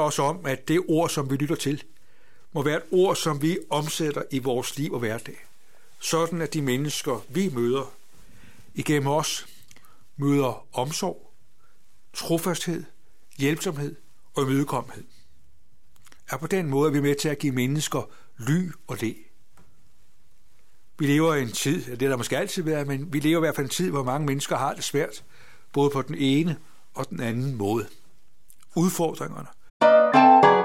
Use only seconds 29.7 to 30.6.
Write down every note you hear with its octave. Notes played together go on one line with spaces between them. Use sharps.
A#3 B4 D5 D#5
C4 A4 E5 G5 A5
F#3 G#4 B4 D5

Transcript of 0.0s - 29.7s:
også om, at det ord, som vi lytter til, må være et ord, som vi omsætter i vores liv og hverdag. Sådan at de mennesker, vi møder igennem os, møder omsorg, trofasthed, hjælpsomhed og imødekommenhed. Er på den måde er vi med til at give mennesker ly og le. Vi lever i en tid, det er der måske altid været, men vi lever i hvert fald en tid, hvor mange mennesker har det svært, både på den ene og den anden måde. Udfordringerne,